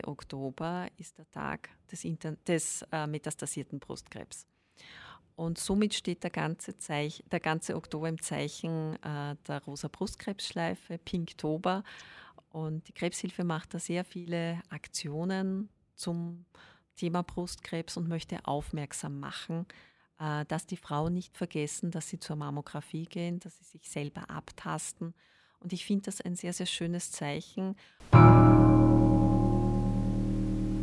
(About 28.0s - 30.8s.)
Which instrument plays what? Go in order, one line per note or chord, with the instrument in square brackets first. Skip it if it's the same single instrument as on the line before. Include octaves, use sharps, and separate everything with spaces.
[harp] D#1 F#3 F4 E6 D7